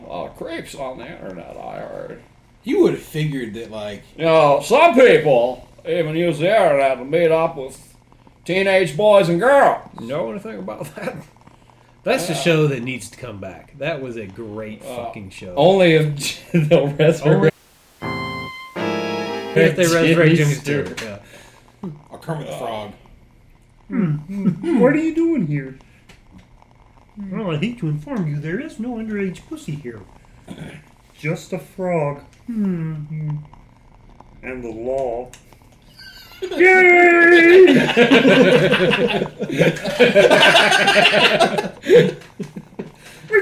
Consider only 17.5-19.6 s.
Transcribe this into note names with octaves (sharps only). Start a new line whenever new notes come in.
E2 A2 C3 C6
G#2 F3 G#3 A3 D4 E4 A#4 G#5
C4 G4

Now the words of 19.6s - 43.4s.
if they resurrect Jimmy Stewart. Stewart. Yeah. or Kermit the Frog. What are you doing here? Well, I hate to inform you, there is no underage pussy here. Just a frog. Hmm. And the law. Yay! we